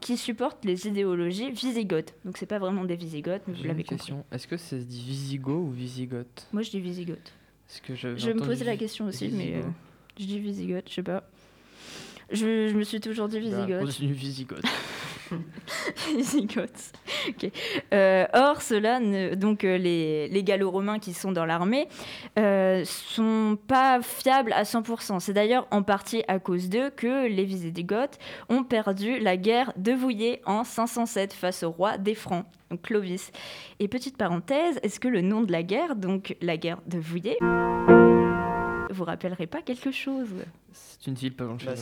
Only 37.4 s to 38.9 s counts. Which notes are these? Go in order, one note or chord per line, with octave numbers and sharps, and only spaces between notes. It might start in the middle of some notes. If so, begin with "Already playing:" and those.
Already playing: F3 A#3 F4
F3 A#3 F4 A#4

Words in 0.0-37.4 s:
qui supportent les idéologies visigoths. Donc c'est pas vraiment des Visigoths, mais vous l'avez compris. Est-ce que c'est dit Visigoth ou Visigoth Moi je dis Visigoth. Que je, je me posais la question aussi, mais euh, je dis Visigoth, je sais pas. Je, me suis toujours dit Visigoth. Bah, continue Visigoth. he zigote. Euh, or, cela, donc euh, les, les gallo-romains qui sont dans l'armée, euh, sont pas fiables à 100%. C'est d'ailleurs en partie à cause d'eux que les Visigoths ont perdu la guerre de Vouillé en 507 face au roi des Francs, donc Clovis. Et petite parenthèse, est-ce que le nom de la guerre, donc la guerre de Vouillé,